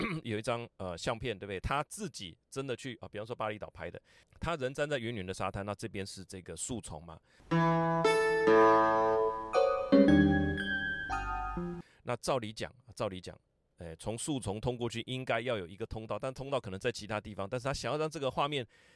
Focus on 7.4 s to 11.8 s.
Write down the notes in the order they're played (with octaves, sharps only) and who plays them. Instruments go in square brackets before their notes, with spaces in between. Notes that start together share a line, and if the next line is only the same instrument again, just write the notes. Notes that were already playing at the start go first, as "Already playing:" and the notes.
[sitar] E3
A4
A2
[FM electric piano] A#4 C5 C#5 F#5 D6 D#6
G3 G#3 C4 C#4 B4 C#5
E2 D#3 G3 D4 G5 G#6
G6 G#6
G1 F#5 G5 A5 D#6 F6
F3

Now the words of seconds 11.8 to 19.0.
那照理讲，照理讲。诶，从树丛通过去应该要有一个通道，但通道可能在其他地方。但是他想要让这个画面，